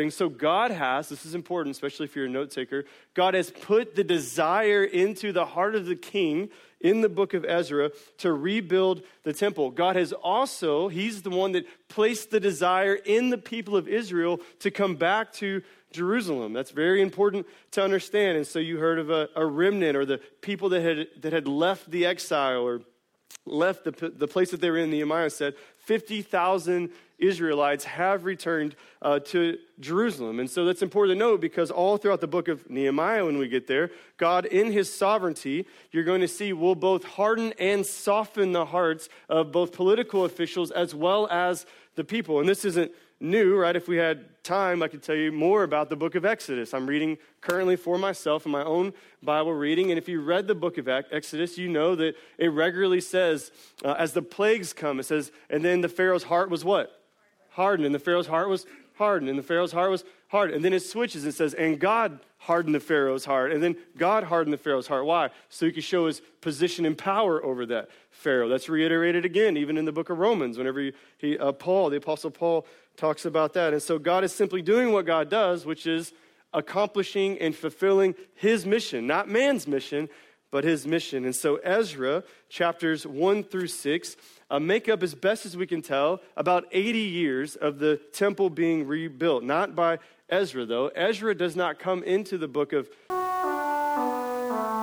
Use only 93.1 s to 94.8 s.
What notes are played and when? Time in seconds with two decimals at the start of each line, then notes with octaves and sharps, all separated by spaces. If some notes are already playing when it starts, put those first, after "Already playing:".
Already playing: F#4
93.44 D4
93.97 B3
94.50 A3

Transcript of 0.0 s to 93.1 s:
And so God has, this is important, especially if you're a note taker, God has put the desire into the heart of the king in the book of Ezra to rebuild the temple. God has also, He's the one that placed the desire in the people of Israel to come back to Jerusalem. That's very important to understand. And so you heard of a, a remnant or the people that had, that had left the exile or left the, the place that they were in, Nehemiah said, 50,000 Israelites have returned uh, to Jerusalem. And so that's important to note because all throughout the book of Nehemiah, when we get there, God, in his sovereignty, you're going to see, will both harden and soften the hearts of both political officials as well as the people. And this isn't new, right? If we had time, I could tell you more about the book of Exodus. I'm reading currently for myself in my own Bible reading. And if you read the book of Exodus, you know that it regularly says, uh, as the plagues come, it says, and then the Pharaoh's heart was what? Hardened. And the Pharaoh's heart was hardened. And the Pharaoh's heart was hardened. And then it switches and says, and God hardened the Pharaoh's heart. And then God hardened the Pharaoh's heart. Why? So he could show his position and power over that Pharaoh. That's reiterated again, even in the book of Romans, whenever he, he uh, Paul, the Apostle Paul, talks about that. And so God is simply doing what God does, which is accomplishing and fulfilling his mission, not man's mission, but his mission. And so, Ezra, chapters 1 through 6, uh, make up, as best as we can tell, about 80 years of the temple being rebuilt. Not by Ezra, though. Ezra does not come into the book of